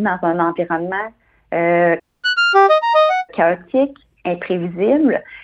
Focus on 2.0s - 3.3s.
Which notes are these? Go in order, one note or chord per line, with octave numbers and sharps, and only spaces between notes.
F#6
F6
G4
D#5
A#5
D#5
F#5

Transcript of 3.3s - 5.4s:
chaotique, imprévisible.